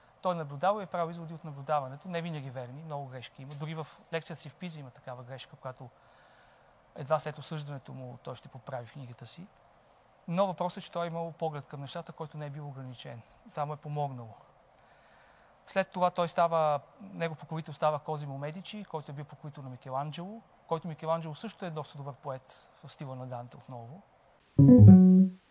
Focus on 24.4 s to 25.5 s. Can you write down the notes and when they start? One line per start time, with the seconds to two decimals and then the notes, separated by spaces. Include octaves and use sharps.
24.59 C#3
24.68 B3
24.78 G#2
24.88 F#3